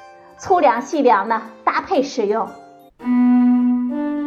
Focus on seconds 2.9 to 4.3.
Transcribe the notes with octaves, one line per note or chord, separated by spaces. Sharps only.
B3
D4